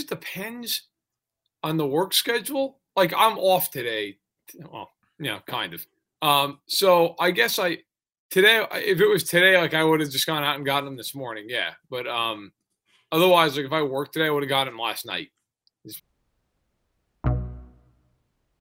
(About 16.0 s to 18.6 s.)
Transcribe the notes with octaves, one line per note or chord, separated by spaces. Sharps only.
B1 B2